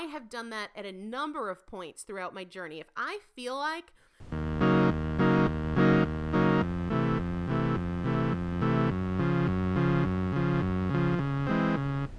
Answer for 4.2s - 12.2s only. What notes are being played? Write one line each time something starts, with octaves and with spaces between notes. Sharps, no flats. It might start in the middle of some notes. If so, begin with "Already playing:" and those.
D#2
C#3 F#3 A#3 D#4
D#2
C#3 F#3 A#3 D#4
D#2
C#3 F#3 A#3 D#4
D#2
C#3 F#3 A#3 D#4
F2
C3 E3 A3
F2
C3 E3 A3
F2
C3 E3 A3
F2
C3 E3 A3
F#2
C#3 F3
F#2
C#3 F3
F#2
C#3 F3
F#2
C#3 F3
C#3
E3 G#3 C4
C#3